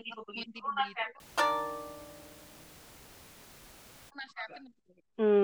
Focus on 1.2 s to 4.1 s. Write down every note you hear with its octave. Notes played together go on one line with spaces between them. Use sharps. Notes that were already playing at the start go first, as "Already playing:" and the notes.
D#3 D4 A#4 D5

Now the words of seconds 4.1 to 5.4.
nasihatin Hmm,